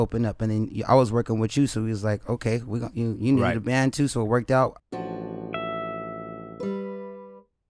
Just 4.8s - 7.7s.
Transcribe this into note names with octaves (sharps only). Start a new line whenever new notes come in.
A1 F3 D4 F#4
E5
G3 B4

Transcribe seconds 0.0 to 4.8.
open up, and then I was working with you, so he was like, okay, we gon- you you needed Right. a band too, so it worked out.